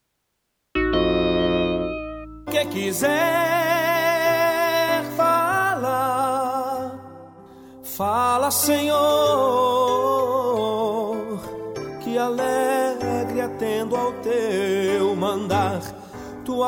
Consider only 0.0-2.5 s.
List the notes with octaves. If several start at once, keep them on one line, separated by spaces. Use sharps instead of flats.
A1 D#4 F#4 E6
F2 D#5